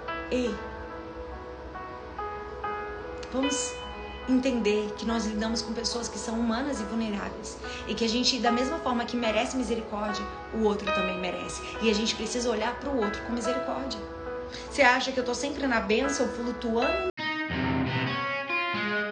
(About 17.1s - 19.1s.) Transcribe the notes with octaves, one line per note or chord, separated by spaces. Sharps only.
D#4
E2 C3
C3 B3
C#4
F4
G#3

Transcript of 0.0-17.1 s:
Ei, vamos entender que nós lidamos com pessoas que são humanas e vulneráveis e que a gente, da mesma forma que merece misericórdia, o outro também merece. E a gente precisa olhar para o outro com misericórdia. Você acha que eu tô sempre na benção, flutuando?